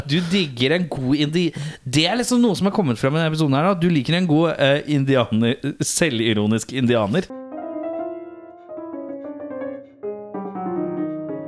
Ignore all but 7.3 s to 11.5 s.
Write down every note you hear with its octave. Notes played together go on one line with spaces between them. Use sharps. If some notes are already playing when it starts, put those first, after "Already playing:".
Already playing: C4 C5
D#4 D#5
F5
E4 E5
D#4 D#5
E4 E5
E5
F4 F5
D#5
E4 E5
C#4 C#5
C#4 C#5
D4 D5
D4 D5
C4 C5
C#4 C#5
G#3 G#4
G3 G4
G3 G4
F#3 F#4
F3 F4
D#3 D#4
D#3 D#4
D#3 D#4
C#3 C#4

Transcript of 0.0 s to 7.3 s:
Du digger en god indi... Det er liksom noe som er kommet frem i denne episoden. her da Du liker en god uh, indianer selvironisk indianer.